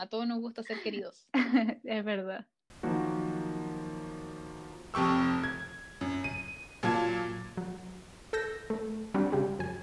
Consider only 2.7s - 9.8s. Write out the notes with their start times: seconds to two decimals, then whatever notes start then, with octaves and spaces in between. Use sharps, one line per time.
2.83 D#3 F3 F#3 A#3 F#4
4.94 F1 F2 G4 C#6 E6
5.44 G#6
6.01 F#2
6.24 D#7
6.83 A#2 F#3 F4 A5 G#6
7.57 F#3
8.33 A4 E6 G6 A#6
8.70 A3
9.14 G3 C4 D4 F#4
9.32 C#3 G3 G#3
9.59 F#2 G#5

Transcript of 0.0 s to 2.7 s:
A todos nos gusta ser queridos. Es verdad.